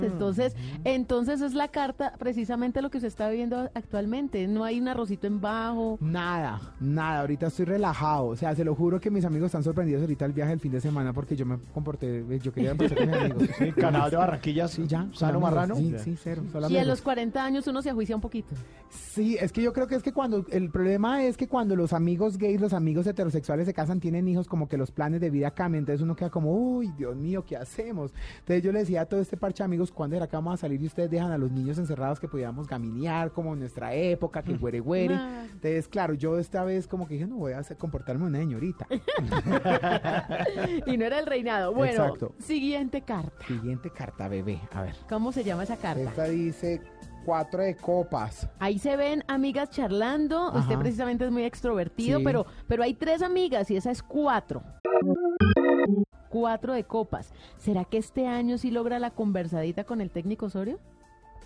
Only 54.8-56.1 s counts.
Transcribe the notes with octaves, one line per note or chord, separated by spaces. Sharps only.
F#4 A#4 D#5 E5
F#3 C#4
F4
F#2 G3 A3 D#6 G6
C#4 F4 B4 D#5 A#5
G3 G#3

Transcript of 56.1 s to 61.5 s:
Cuatro de copas. ¿Será que este año sí logra la conversadita con el técnico Osorio?